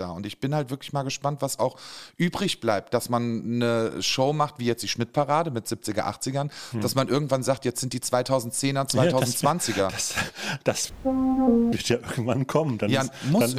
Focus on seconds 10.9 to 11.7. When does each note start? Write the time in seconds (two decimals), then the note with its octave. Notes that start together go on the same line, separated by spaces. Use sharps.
11.05 C4
11.37 C4
11.47 A#3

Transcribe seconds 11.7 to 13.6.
wird ja irgendwann kommen. Dann Ja, ist, muss dann ist,